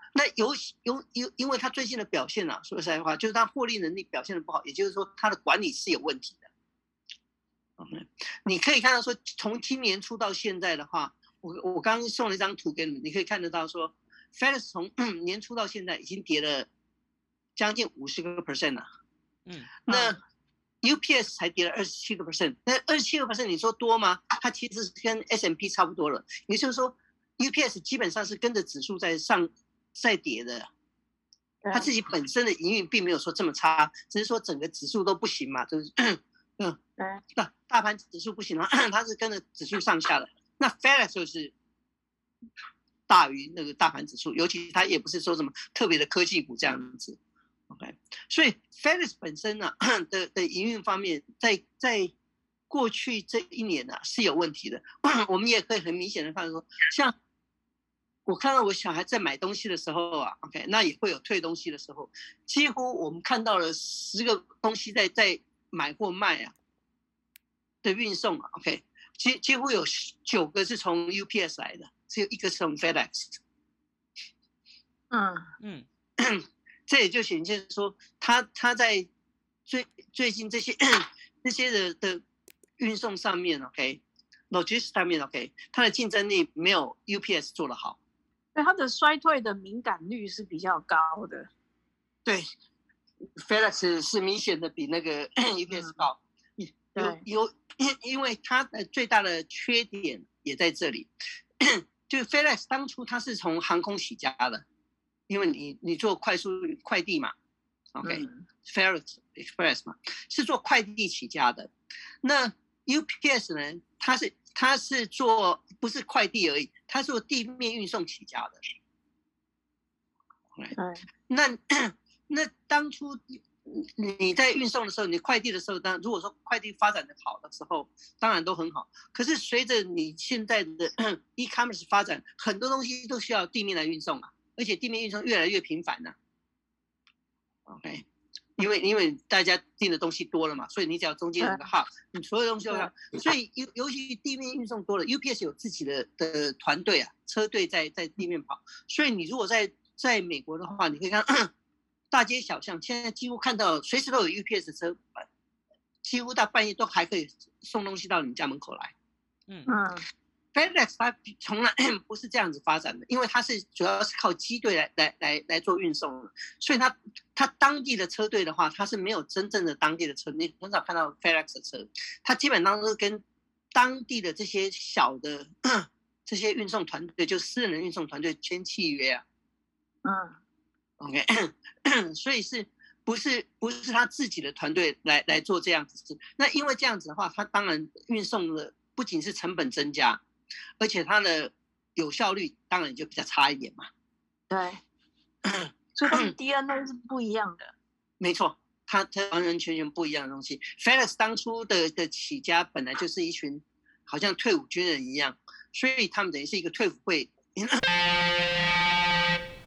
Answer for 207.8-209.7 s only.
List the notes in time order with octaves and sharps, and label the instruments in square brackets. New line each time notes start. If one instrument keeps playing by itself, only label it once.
[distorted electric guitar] C5 A5